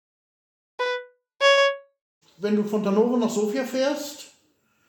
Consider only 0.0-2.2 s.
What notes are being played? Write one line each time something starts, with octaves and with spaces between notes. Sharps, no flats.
B4
C#5